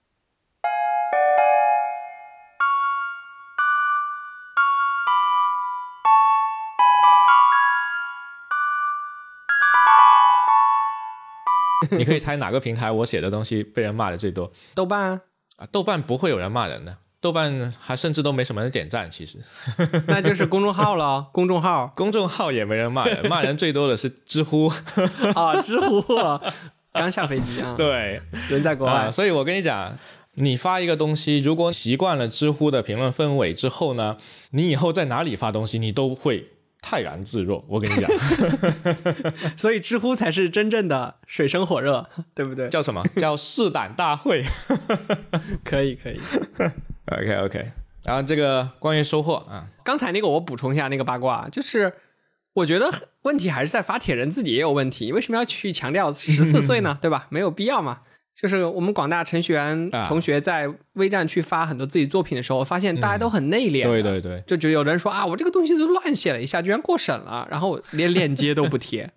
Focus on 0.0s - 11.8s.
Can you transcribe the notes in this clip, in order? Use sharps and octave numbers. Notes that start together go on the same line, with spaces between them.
F5 G#5
D5 F#5
F5 G#5
C#6 F6
D6 F#6
C#6 F6
B5 D6
A5 C#6
G#5 B5
B5 D6
C#6 F6
F6 G#6
D6 F#6
F6 G#6
D6 F#6
B5 D6
A5 C#6
G#5 B5
A5 C#6
B5 D6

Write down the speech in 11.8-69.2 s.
你可以猜哪个平台我写的东西被人骂的最多？豆瓣啊，豆瓣不会有人骂人的，豆瓣还甚至都没什么人点赞，其实那就是公众号了， 公众号公众号也没人骂人，骂人最多的是知乎。啊，知乎啊刚下飞机啊，对，人在国啊，外，所以我跟你讲，你发一个东西，如果习惯了知乎的评论氛围之后呢，你以后在哪里发东西，你都会泰然自若。我跟你讲，所以知乎才是真正的水深火热，对不对？叫什么叫试胆大会可以 可以。？OK OK，然后这个关于收获啊，刚才那个我补充一下那个八卦，就是我觉得问题还是在发帖人自己也有问题，为什么要去强调十四岁呢？对吧？没有必要嘛。就是我们广大程序员啊。同学在微站去发很多自己作品的时候，发现大家都很内敛、对对对，就有人说啊，我这个东西都乱写了一下，居然过审了，然后连链接都不贴。